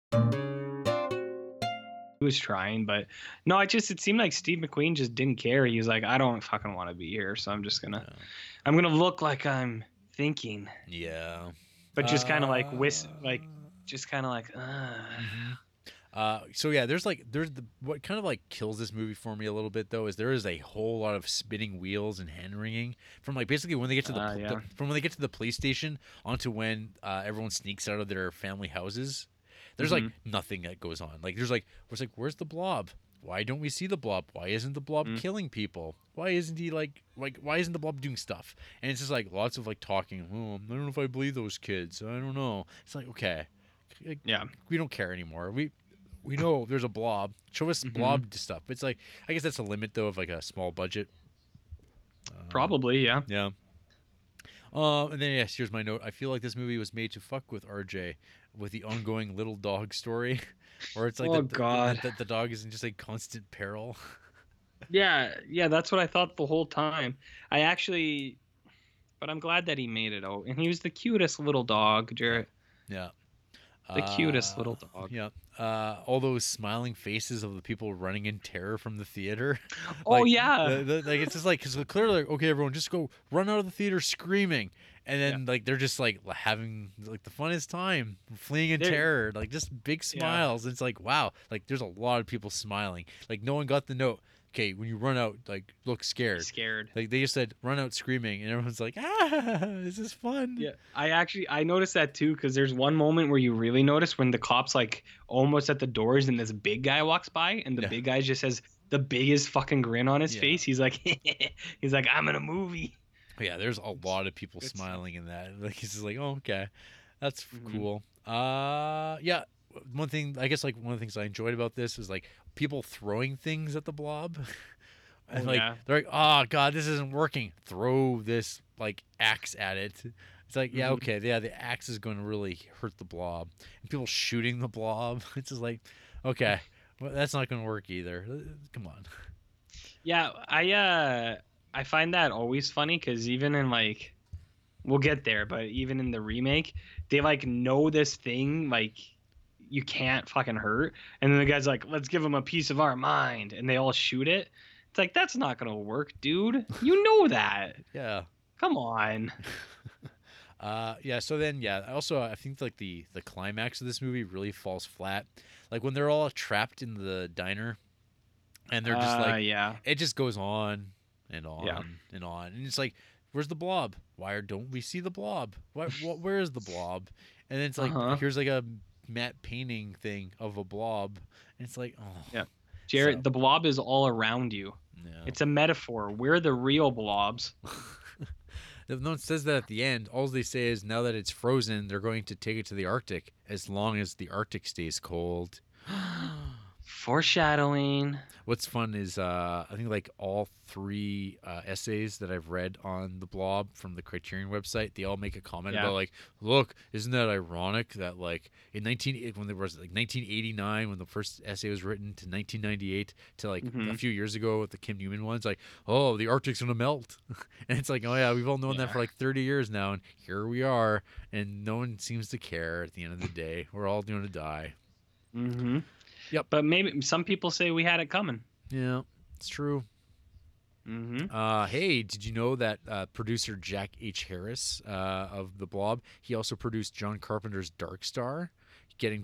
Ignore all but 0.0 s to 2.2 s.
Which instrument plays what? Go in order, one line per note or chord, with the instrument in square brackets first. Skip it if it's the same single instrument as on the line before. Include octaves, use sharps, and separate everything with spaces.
[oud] D2 A#2 D5
C#3
C4 D4 F4
F#4
F5